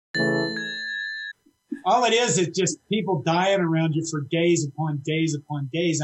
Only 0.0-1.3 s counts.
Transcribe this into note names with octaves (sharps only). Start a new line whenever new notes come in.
C#3 E3 A3 A6
G#6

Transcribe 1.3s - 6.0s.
All it is is just people dying around you for days upon days upon days.